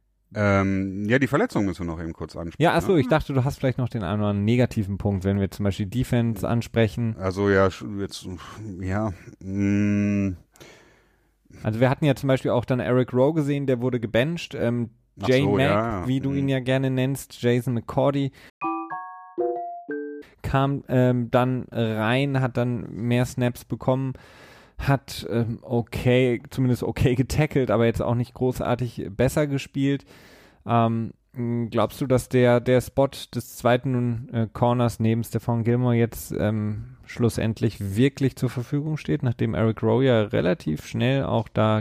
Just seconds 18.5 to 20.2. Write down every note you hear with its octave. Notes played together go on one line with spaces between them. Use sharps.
E4 G5 B5 D6 D#7
F#5 A#5 C#6 G#6
F4 F#4 B4 F5
F5
D4 A4 G6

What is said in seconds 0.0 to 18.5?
ähm, ja, die Verletzung müssen wir noch eben kurz ansprechen. Ja, achso, ne? ich dachte, du hast vielleicht noch den einen oder anderen negativen Punkt, wenn wir zum Beispiel Defense ansprechen. Also ja, jetzt, ja, mh. Mm. Also wir hatten ja zum Beispiel auch dann Eric Rowe gesehen, der wurde gebencht. Ähm, Jay so, Mack, ja. wie du ihn mhm. ja gerne nennst, Jason McCordy